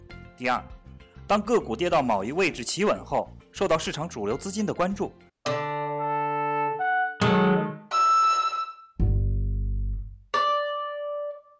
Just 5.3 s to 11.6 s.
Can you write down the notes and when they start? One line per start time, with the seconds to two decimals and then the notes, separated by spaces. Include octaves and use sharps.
5.46 D3 D5
6.00 A4
6.80 F#5
7.21 D#3 F#3 G#3 A4
7.92 E6
9.00 G1
10.34 D5